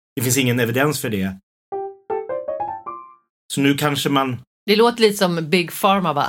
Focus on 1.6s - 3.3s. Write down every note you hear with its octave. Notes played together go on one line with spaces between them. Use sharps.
G4
G4 A4
C5 D5
C#5 D#5
G#5
G5 A5
C6 D6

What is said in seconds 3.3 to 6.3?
Så nu kanske man Det låter lite som Big Pharma, va?